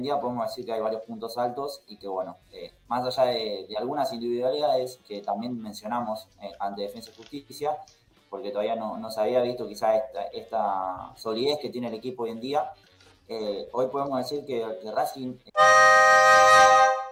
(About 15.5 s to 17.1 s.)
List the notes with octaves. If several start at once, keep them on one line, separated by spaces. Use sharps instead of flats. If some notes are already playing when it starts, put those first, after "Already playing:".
C5 D#5 G5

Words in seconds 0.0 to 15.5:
día podemos decir que hay varios puntos altos y que, bueno, eh, más allá de, de, algunas individualidades que también mencionamos ante Defensa y Justicia, porque todavía no, no se había visto quizás esta, esta, solidez que tiene el equipo hoy en día, eh, hoy podemos decir que, que Racing